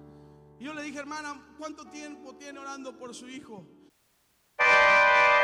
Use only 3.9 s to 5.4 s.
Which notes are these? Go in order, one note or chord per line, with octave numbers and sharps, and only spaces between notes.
B4 D5 D#5 G5 A5 C6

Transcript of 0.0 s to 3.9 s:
Y yo le dije, "Hermana, ¿cuánto tiempo tiene orando por su hijo?"